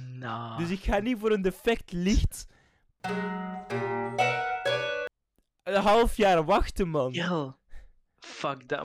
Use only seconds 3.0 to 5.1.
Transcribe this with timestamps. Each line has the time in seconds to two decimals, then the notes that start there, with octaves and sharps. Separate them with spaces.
3.04 F#3 G#3
3.70 A#2 G3
4.19 A#4 B4 E5 F#5
4.65 D4 B4 C#5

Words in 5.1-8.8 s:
een half jaar wachten, man. Yo. Fuck dat.